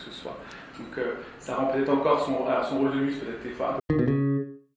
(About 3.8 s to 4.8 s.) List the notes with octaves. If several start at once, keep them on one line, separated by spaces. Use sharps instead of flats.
D#3
B2
C#3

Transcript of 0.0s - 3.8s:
ce soit. Donc euh, ça rend peut-être encore son, son rôle de muse peut-être des fois un